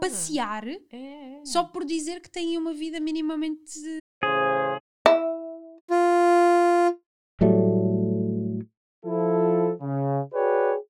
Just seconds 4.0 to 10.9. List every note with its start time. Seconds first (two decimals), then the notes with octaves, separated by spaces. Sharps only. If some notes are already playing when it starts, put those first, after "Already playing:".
4.23 A1 C#3 G#4 C5
5.06 E4
5.90 F4
7.41 A2 F#3 G3 A3
9.05 F3 E4 A4
9.82 C#3
10.34 F#4 G#4 B4 C#5 D5 G5